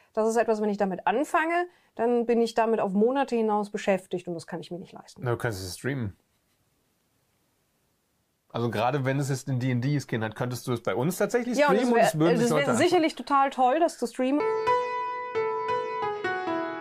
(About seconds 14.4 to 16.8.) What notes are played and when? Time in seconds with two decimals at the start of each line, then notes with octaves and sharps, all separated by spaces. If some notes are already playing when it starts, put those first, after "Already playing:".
Already playing: A4 B4
14.67 B4
15.35 A4
15.68 B4
16.02 G#4
16.24 F#4
16.47 E4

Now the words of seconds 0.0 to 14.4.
Das ist etwas, wenn ich damit anfange, dann bin ich damit auf Monate hinaus beschäftigt und das kann ich mir nicht leisten. Na, du kannst es streamen. Also gerade wenn es jetzt in D&Ds gehen, dann könntest du es bei uns tatsächlich Ja, und streamen es und es wäre das wär sicherlich total toll, das zu streamen